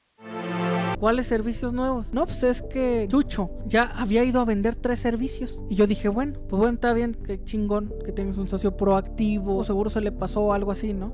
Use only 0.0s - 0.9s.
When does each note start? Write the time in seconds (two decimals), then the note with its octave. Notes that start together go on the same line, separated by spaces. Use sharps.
0.17 A2 F3 A4
0.49 G4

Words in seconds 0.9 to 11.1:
¿Cuáles servicios nuevos? No, pues es que Chucho ya había ido a vender tres servicios. Y yo dije, bueno, pues bueno, está bien, qué chingón que tengas un socio proactivo. Seguro se le pasó algo así, ¿no?